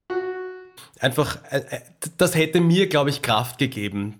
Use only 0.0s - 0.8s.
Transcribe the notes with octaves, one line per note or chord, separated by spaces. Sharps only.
F#4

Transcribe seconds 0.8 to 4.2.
einfach, äh, äh, das hätte mir, glaube ich, Kraft gegeben.